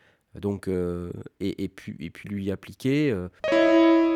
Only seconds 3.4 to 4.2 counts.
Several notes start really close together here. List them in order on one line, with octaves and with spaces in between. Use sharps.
D#5 C#5 E4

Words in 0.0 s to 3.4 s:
Donc heu et et puis et puis lui appliquer,